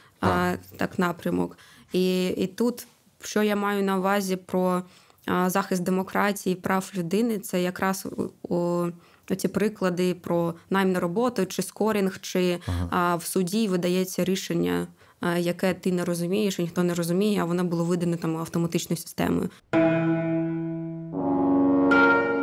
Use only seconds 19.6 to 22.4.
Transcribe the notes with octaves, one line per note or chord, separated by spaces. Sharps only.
E3
F#2 A#2 C#4
A#4